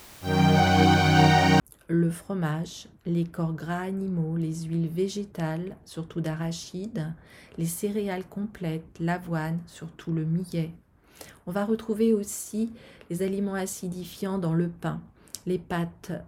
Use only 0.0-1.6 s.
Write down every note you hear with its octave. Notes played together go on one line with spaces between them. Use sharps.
F#2 D#3 G5
F#5
G5
A#5